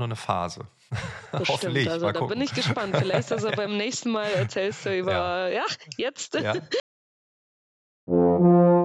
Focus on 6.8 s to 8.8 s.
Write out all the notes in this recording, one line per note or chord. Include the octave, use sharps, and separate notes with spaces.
F2
F3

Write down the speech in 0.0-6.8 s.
nur eine Phase. Hoffentlich. Also mal da bin ich gespannt. Vielleicht also beim nächsten Mal erzählst du über, ja, ja jetzt. Ja,